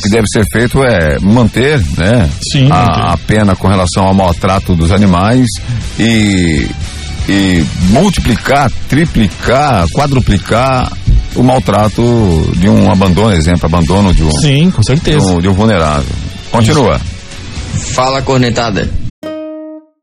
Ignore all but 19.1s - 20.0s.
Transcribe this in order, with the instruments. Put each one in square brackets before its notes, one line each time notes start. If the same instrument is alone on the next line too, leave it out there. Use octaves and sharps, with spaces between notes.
[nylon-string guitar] D#4 D#5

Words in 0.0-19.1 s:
O que deve ser feito é manter, né? Sim, manter. a, a pena com relação ao maltrato dos animais e, e multiplicar, triplicar, quadruplicar o maltrato de um abandono, exemplo, abandono de um, Sim, com certeza. de um, de um vulnerável. Continua. Fala cornetada.